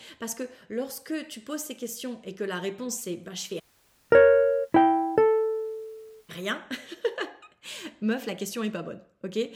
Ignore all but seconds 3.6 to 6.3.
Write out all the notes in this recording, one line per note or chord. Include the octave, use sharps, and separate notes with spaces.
A#4 C#5
E4 G5
A4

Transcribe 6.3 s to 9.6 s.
rien, meuf, la question est pas bonne, ok?